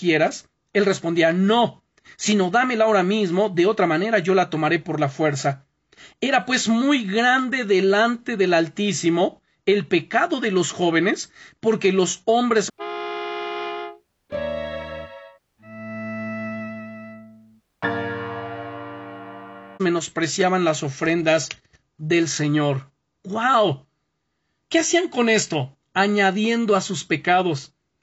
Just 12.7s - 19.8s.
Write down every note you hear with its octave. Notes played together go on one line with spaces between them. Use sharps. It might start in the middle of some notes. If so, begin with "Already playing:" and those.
F4 G#4
D#2 C#5 D5 E5 A#5
A2 E5
G2 A#2 A#4 G#6 A6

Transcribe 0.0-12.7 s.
quieras, él respondía, No, sino dámela ahora mismo, de otra manera yo la tomaré por la fuerza. Era pues muy grande delante del Altísimo el pecado de los jóvenes, porque los hombres